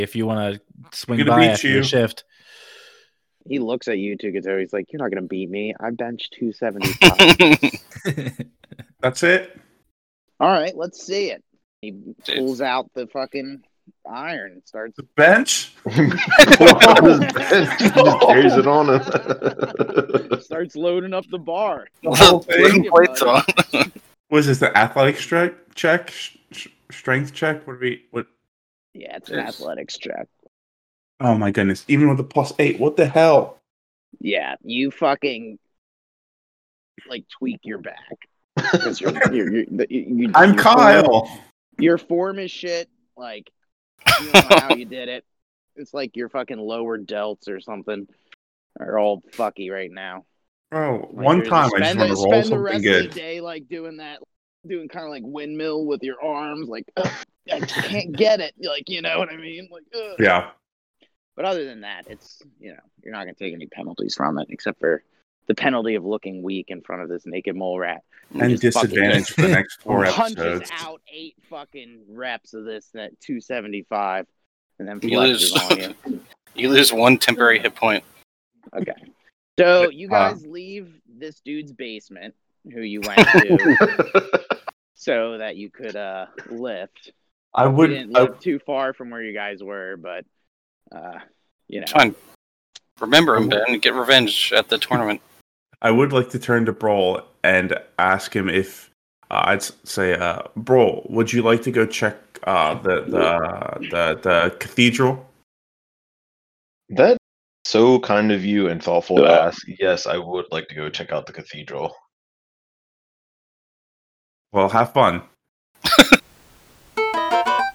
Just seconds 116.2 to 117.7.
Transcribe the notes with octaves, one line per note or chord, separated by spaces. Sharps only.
A4
E4 D#5
F4 A#4 C5 E5
F#4 B4 C5 D5
G5